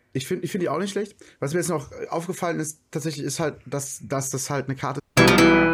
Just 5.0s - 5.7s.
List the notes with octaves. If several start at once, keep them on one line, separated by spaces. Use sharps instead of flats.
B1 B2 E3 G3
F3
E3